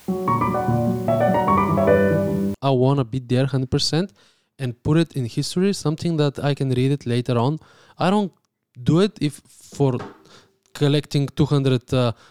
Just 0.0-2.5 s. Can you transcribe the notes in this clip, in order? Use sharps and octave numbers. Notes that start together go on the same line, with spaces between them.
F#3
A#2 A#5 C#6
B5 D6
F#3
D5 F#5
A#2
F#3
A#2 C#5 E5
D5 F#5
F#3
F#5 A#5
G2 A#5 C#6
B5 D6
E3 G3
C#5 E5
G2 B4 D5
E3 G3
G2